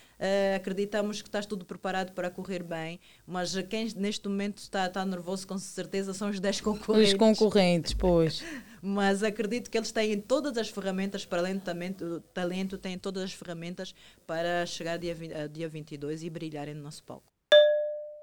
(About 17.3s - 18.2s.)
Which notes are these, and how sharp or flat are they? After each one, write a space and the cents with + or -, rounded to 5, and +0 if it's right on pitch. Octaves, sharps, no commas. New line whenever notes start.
D5 +30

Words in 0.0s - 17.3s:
eh, acreditamos que está tudo preparado para correr bem, mas quem neste momento está, está nervoso com certeza são os 10 concorrentes. Os concorrentes, pois. mas acredito que eles têm todas as ferramentas, para além do talento, têm todas as ferramentas para chegar dia, 20, a dia 22 e brilharem no nosso palco.